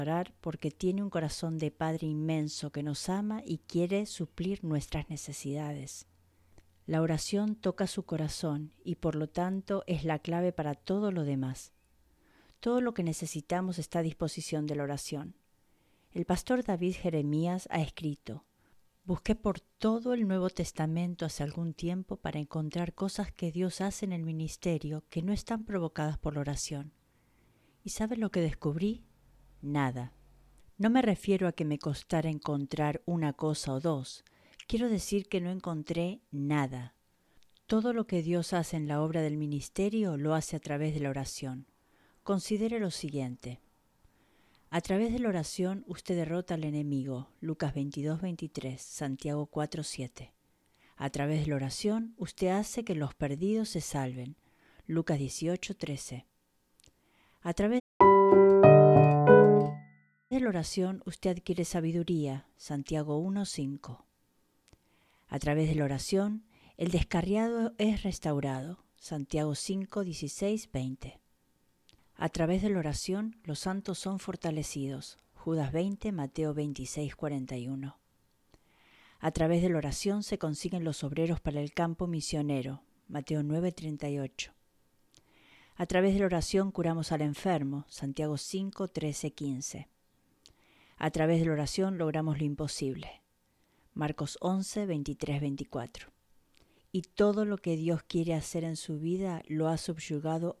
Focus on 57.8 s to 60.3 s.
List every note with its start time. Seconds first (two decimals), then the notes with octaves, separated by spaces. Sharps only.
58.00 G3 B5
58.32 G3
58.63 D3 D#5
58.96 D3
59.27 G#3 B4